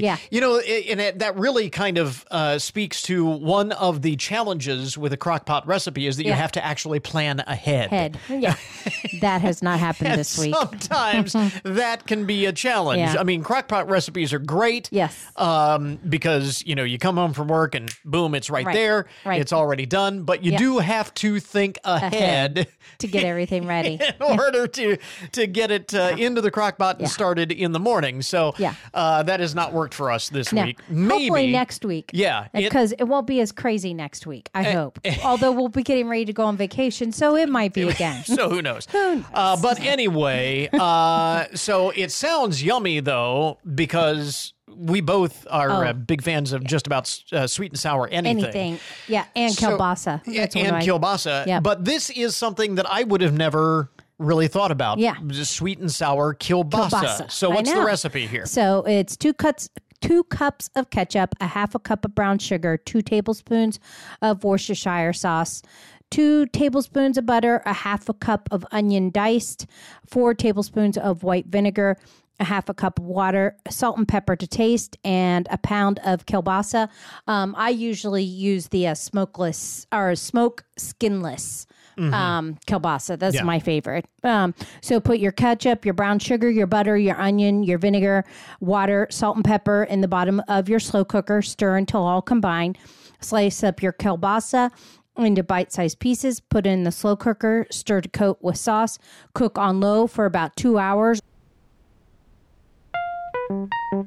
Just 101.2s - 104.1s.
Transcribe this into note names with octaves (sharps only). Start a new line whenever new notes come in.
F5
B4
G3
A#5
G3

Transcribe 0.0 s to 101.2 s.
Yeah. You know, i- and it, that really kind of uh, speaks to one of the challenges with a crock pot recipe is that you have to actually plan ahead. head. Yeah, that has not happened this week. Sometimes that can be a challenge. Yeah. I mean, crock pot recipes are great. Yes. Um, because, you know, you come home from work and boom, it's right, Right. there. There. Right. It's already done, but you Yep. do have to think ahead. to get everything ready. in order to to get it uh, into the crock pot and started in the morning. So Yeah. uh, that has not worked for us this No, week. Maybe hopefully next week. Yeah, because it, won't be as crazy next week. I hope. Although we'll be getting ready to go on vacation, so it might be again. so who knows? Uh, but anyway, uh, so it sounds yummy though because we both are Oh. uh, big fans of just about uh, sweet and sour anything. Anything, yeah, and So- kielbasa. Yeah, That's and my- kielbasa. Yeah. But this is something that I would have never really thought about. Yeah. Just sweet and sour kielbasa. Kielbasa. So what's the recipe here? So it's two cups two cups of ketchup, a half a cup of brown sugar, two tablespoons of Worcestershire sauce, two tablespoons of butter, a half a cup of onion diced, four tablespoons of white vinegar, a half a cup of water, salt and pepper to taste, and a pound of kielbasa. Um, I usually use the uh, smokeless or smoke skinless Mhm. um, kielbasa. That's Yeah. my favorite. Um, so put your ketchup, your brown sugar, your butter, your onion, your vinegar, water, salt, and pepper in the bottom of your slow cooker. Stir until all combined. Slice up your kielbasa into bite-sized pieces. Put in the slow cooker. Stir to coat with sauce. Cook on low for about two hours.